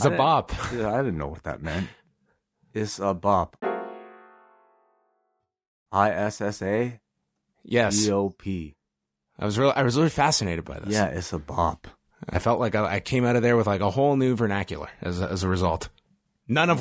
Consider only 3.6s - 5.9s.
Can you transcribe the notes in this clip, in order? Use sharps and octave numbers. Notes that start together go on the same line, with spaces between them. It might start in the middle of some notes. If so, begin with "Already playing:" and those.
A3 C4 F4 F#4 G#4 A#4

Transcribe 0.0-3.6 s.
a bop." Yeah, I didn't know what that meant. It's a bop.